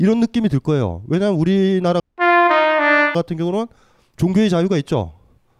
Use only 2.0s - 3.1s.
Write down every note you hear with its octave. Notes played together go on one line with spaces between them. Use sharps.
F4
D#4
D4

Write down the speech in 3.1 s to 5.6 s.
같은 경우는 종교의 자유가 있죠.